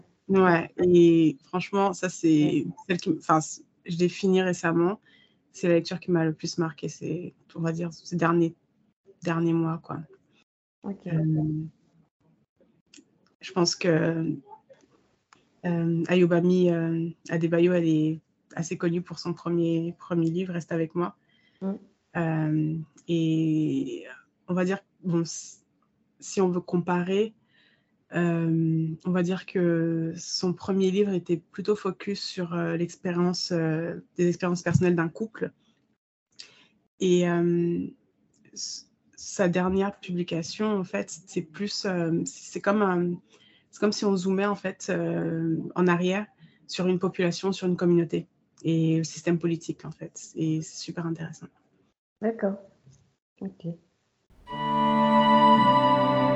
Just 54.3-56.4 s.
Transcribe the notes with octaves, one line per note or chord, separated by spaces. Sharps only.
D3 A3 D4 B5
C3 G3 B3 D4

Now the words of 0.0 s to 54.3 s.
Ouais, et franchement, ça, c'est celle qui. Enfin, je l'ai fini récemment. C'est la lecture qui m'a le plus marqué, c'est, on va dire, ces derniers, derniers mois, quoi. Euh, je pense que euh, Ayobami euh, Adebayo, elle est assez connue pour son premier, premier livre, Reste avec moi. Mm. Euh, et on va dire, bon, si on veut comparer, euh, on va dire que son premier livre était plutôt focus sur euh, l'expérience, des expériences personnelles d'un couple. Et sa dernière publication, en fait, c'est plus, c'est comme c'est comme si on zoomait en fait en arrière sur une population, sur une communauté et le système politique en fait. Et c'est super intéressant. D'accord. Ok.